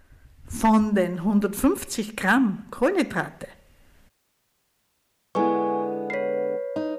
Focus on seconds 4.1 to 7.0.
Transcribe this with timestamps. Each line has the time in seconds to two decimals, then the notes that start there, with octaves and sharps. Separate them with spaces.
5.35 D3 G#3 B3 E4 B4 G#5 C#6
6.10 B4 C#5 B6 C7
6.76 D#4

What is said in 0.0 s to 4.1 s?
von den 150 Gramm Kohlenhydrate,